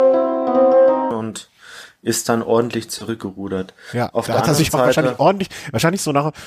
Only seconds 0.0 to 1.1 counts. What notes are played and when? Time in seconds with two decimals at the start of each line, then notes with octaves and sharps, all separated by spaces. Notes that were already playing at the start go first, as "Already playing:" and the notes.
Already playing: C4 F#4
0.13 E4
0.47 B3
0.55 C4
0.71 C4
0.88 D#4